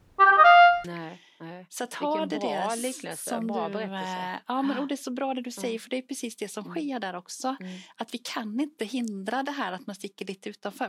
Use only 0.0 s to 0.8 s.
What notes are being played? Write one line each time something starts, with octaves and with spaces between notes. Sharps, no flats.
G4
G5
G4
D#5
F5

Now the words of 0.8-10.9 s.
Nej, nej. Så att ha det bra liknelse, som bra du, berättelse. eh, Ja, men och det är så bra det du säger Mm. för det är precis det som Mm. sker där också. Mm. Att vi kan inte hindra det här att man sticker lite utanför.